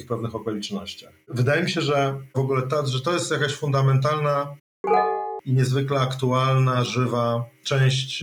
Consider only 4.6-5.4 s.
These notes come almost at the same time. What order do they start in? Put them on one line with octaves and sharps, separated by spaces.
G4 G#5 A4 F#5 D#5